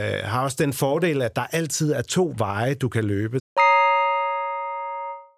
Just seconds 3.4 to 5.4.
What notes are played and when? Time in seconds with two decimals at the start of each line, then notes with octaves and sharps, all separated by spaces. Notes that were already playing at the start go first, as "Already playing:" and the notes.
3.57 C#5 A#5 D#6 C7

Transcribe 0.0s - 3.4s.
har også den fordel, at der altid er to veje, du kan løbe.